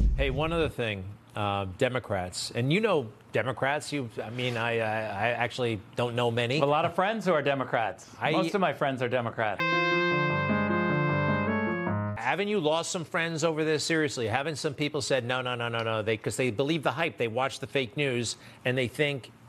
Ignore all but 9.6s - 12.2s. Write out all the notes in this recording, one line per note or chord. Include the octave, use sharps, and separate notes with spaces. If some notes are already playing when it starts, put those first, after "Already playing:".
Already playing: E3 C5
F4
F3
D3
G2
G#3
F3 C5
D3
G2
G#3
A3 C#5
F3
G#2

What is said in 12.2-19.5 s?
Haven't you lost some friends over this? Seriously, haven't some people said no, no, no, no, no? They because they believe the hype, they watch the fake news, and they think